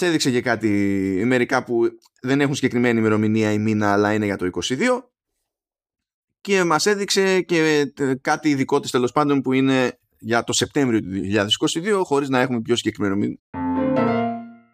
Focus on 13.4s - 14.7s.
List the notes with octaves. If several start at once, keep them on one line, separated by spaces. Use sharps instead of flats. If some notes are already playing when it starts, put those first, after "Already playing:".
F2
D3 A3 C4
A#2 E5
F5